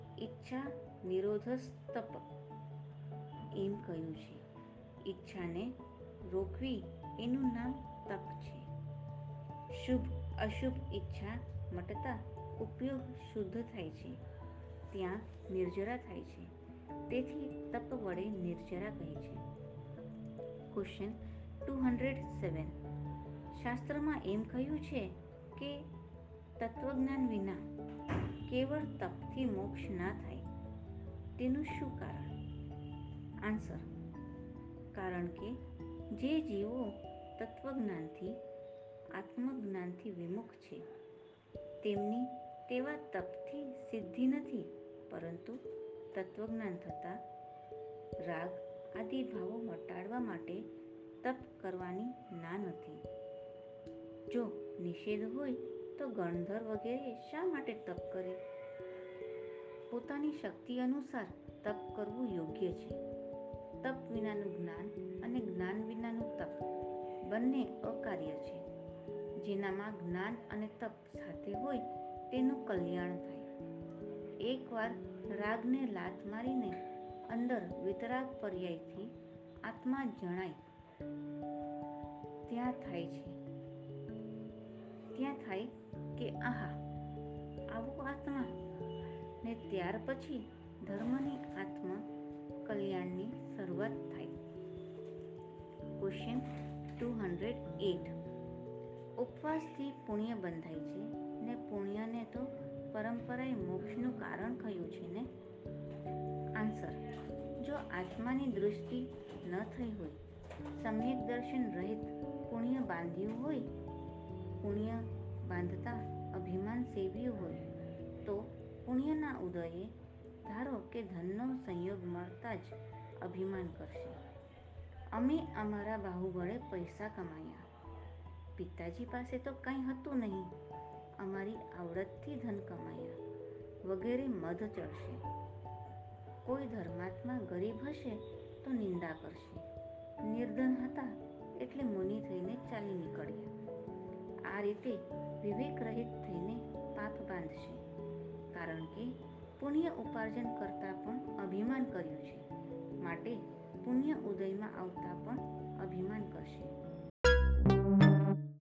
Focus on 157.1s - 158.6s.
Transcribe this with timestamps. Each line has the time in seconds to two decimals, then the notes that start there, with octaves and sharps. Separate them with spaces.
157.24 C2 B4 F6 G#6
157.66 C2 G3 G4
158.00 D3 D#4 A6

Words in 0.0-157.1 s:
ઈચ્છા નિરોધસ્તપ એમ કહ્યું છે. ઈચ્છાને રોકવી એનું નામ તપ છે. શુભ, અશુભ ઈચ્છા મટતા ઉપયોગ શુદ્ધ થાય છે. ત્યાં નિર્જરા થાય છે. તેથી તપ વડે નિર્જરા કહે છે. ક્વેશ્ચન ટુ હંડ્રેડ સેવન શાસ્ત્રમાં એમ કહ્યું છે કે તત્વજ્ઞાન વિના કેવળ તપથી મોક્ષ ના થાય. તેનું શું કારણ? આન્સર. કારણ કે જે જીવો તત્વજ્ઞાનથી, આત્મજ્ઞાનથી વિમુખ છે, તેમની તેવા તપથી સિદ્ધિ નથી, પરંતુ તત્વજ્ઞાન થતાં રાગ આદિ ભાવો મટાડવા માટે તપ કરવાની ના નથી. જો નિષેધ હોય તો ગણધર વગેરે શા માટે તપ કરે? પોતાની શક્તિ અનુસાર તપ કરવું યોગ્ય છે. તપ વિનાનું જ્ઞાન અને જ્ઞાન વિનાનું તપ બંને અકાર્ય છે. જેનામાં જ્ઞાન અને તપ સાથે હોય તેનું કલ્યાણ થાય. એકવાર રાગને લાત મારીને અંદર વિતરાગ પર્યાયથી આત્મા જણાય, ત્યાં થાય છે. ત્યાં થાય કે આહા, આવો આત્મા ને ત્યાર પછી ધર્મની આત્મ કલ્યાણની શરૂઆત થાય. ક્વેશ્ચન ટુ હંડ્રેડ એટ ઉપવાસથી પુણ્ય બંધાય છે ને પુણ્યને તો પરંપરાએ મોક્ષનું કારણ કહ્યું છે ને? આન્સર જો આત્માની દૃષ્ટિ ન થઈ હોય, સમ્યક દર્શન રહિત પુણ્ય બાંધ્યું હોય, પુણ્ય બાંધતા અભિમાન સેવ્યું હોય, તો પુણ્યના ઉદયે ધારો કે ધનનો સંયોગ મળતા જ અભિમાન કરશે. અમે અમારા બાહુબળે પૈસા કમાયા. પિતાજી પાસે તો કંઈ હતું નહીં. અમારી આવડતથી ધન કમાયા. વગેરે મધ ચડશે. કોઈ ધર્માત્મા ગરીબ હશે તો નિંદા કરશે. નિર્ધન હતા એટલે મુનિ થઈને ચાલી નીકળ્યા. આ રીતે વિવેક રહિત થઈને પાપ બાંધશે. કારણ કે પુણ્ય ઉપાર્જન કરતાં પણ અભિમાન કર્યું છે. માટે પુણ્ય ઉદયમાં આવતા પણ અભિમાન કરશે.